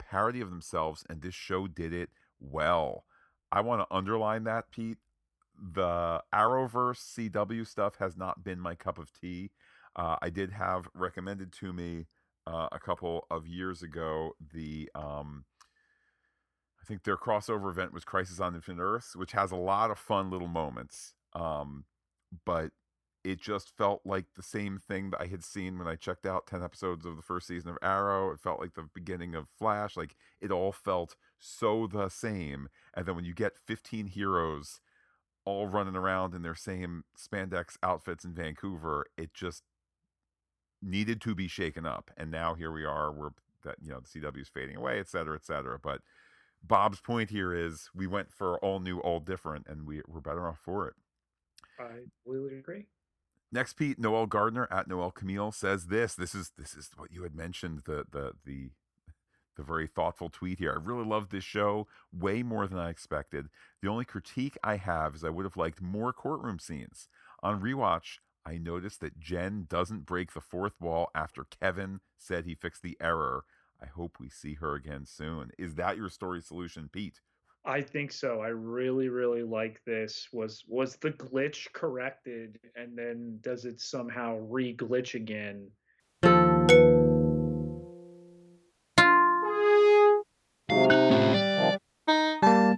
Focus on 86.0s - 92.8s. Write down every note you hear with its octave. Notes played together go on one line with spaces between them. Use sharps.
D#2 F3 A4
B4 C#7
F4
G#4
C3 F#3 G#3 D#4 F5
D#4 F#6
A2 C#4 F4
G3 D5
C3 D#3 F3
D#4
G3 A#3 A5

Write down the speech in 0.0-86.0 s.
parody of themselves, and this show did it well. I want to underline that, Pete. The Arrowverse CW stuff has not been my cup of tea. Uh, I did have recommended to me uh, a couple of years ago the um, I think their crossover event was Crisis on Infinite Earths, which has a lot of fun little moments. Um, but it just felt like the same thing that I had seen when I checked out 10 episodes of the first season of Arrow. It felt like the beginning of Flash. Like it all felt so the same. And then when you get 15 heroes all running around in their same spandex outfits in Vancouver, it just needed to be shaken up. And now here we are, we're that, you know, the CW is fading away, et cetera, et cetera. But Bob's point here is we went for all new, all different, and we, we're better off for it. I completely agree. Next, Pete Noel Gardner at Noel Camille says this. This is this is what you had mentioned the the the the very thoughtful tweet here. I really love this show way more than I expected. The only critique I have is I would have liked more courtroom scenes. On rewatch, I noticed that Jen doesn't break the fourth wall after Kevin said he fixed the error. I hope we see her again soon. Is that your story solution, Pete? I think so. I really, really like this. Was was the glitch corrected, and then does it somehow re-glitch again